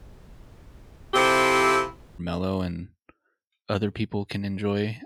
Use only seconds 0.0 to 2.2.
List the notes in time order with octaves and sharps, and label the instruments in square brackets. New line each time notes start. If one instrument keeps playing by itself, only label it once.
[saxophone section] C3 F3 C4 E4 G4 A4